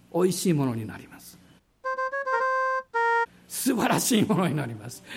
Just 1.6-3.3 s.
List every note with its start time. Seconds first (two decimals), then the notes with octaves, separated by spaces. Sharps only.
1.85 C5
1.98 C5
2.12 C#5
2.26 C5
2.33 A#4
2.40 C5
2.94 A#4